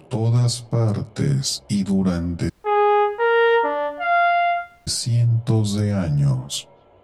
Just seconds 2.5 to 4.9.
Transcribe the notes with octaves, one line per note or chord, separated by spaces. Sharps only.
G#4
A#4
D4
F5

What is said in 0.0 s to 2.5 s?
todas partes y durante